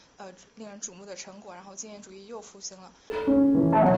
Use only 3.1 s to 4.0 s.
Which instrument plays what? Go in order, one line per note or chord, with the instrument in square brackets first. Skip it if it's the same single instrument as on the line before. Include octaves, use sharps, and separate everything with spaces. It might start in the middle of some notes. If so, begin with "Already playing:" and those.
Already playing: [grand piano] A4
C#4
E3
[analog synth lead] A3
[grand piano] B2 [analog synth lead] F#3